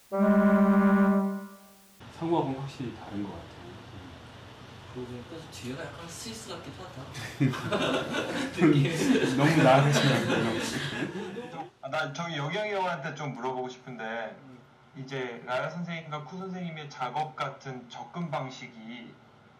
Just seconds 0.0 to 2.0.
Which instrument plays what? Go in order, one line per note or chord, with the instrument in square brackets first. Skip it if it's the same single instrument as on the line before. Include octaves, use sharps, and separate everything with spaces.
[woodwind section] G3 G#3